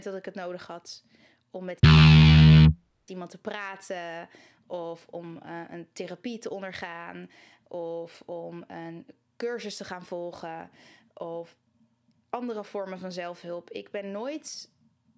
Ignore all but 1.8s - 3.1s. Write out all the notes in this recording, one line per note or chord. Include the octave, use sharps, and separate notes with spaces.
D#2